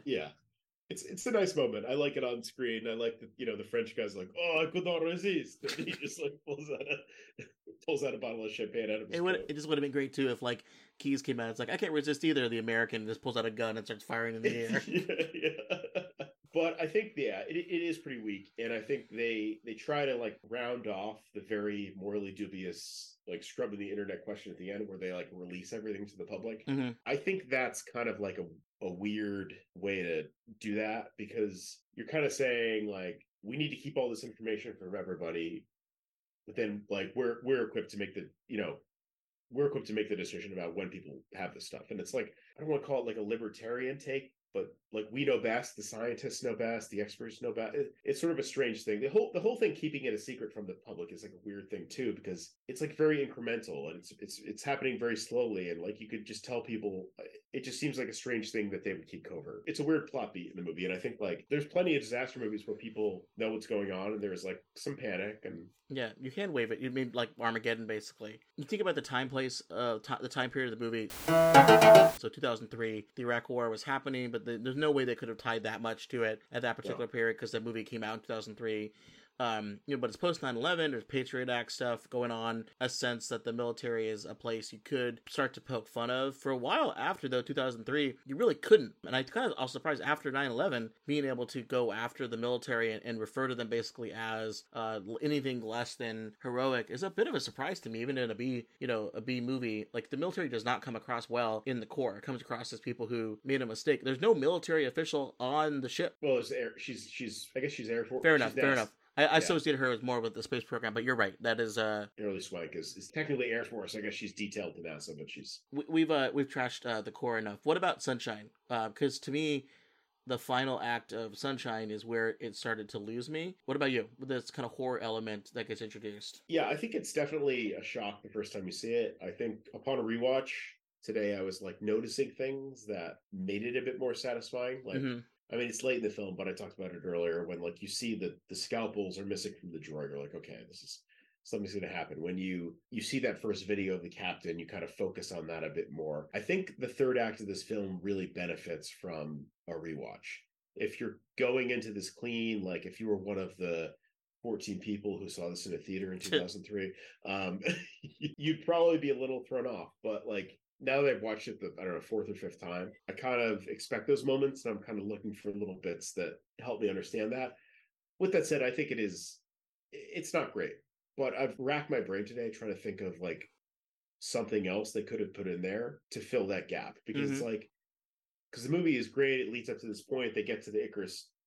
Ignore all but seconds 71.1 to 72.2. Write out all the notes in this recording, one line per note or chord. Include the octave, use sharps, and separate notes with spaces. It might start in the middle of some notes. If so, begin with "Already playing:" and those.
E3
E2 C#3 C#4
A2 A3
E2 A2 A3
G3